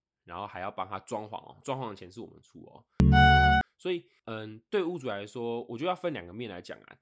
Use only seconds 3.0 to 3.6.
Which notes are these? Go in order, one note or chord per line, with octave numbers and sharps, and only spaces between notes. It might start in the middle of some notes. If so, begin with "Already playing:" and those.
Already playing: D2 C#3 F#3 A3
F#5